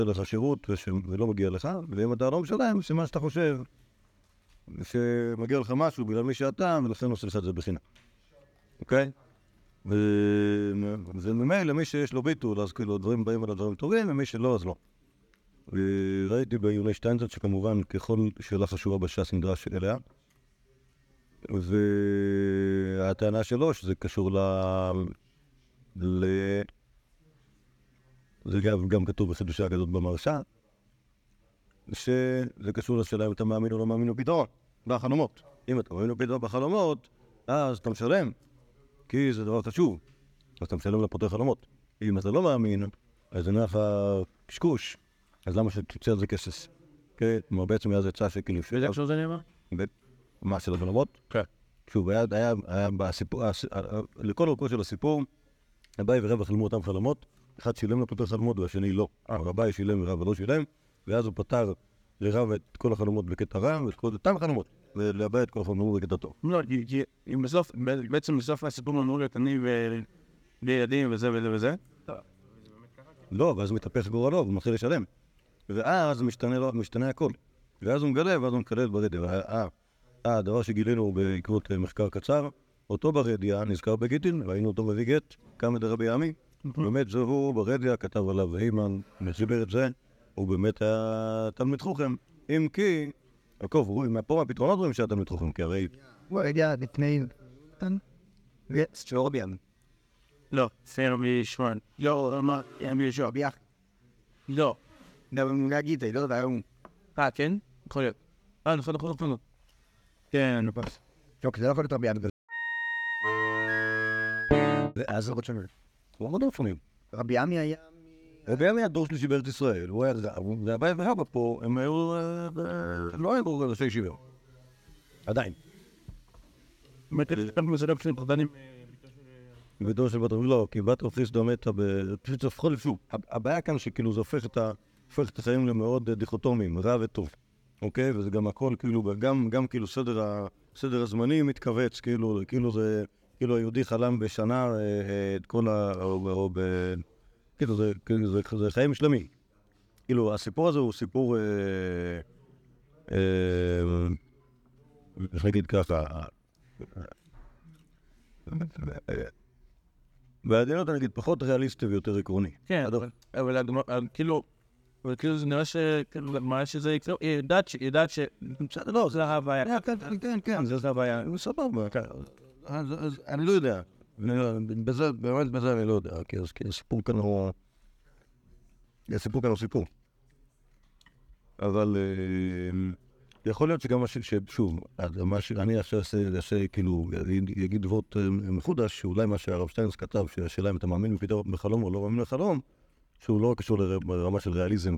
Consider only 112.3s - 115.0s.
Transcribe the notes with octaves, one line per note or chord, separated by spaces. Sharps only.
A#5
A2 C6
G#6
A2 D3 F#3 D#4